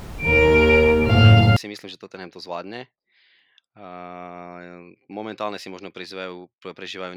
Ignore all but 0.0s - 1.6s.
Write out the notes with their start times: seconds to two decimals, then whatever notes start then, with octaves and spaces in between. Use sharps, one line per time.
0.21 D#2 A#4 D7
1.07 F#1 A2 F5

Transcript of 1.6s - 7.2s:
si myslím, že Tottenham to zvládne. Momentálne si možno prizvajú, prežívajú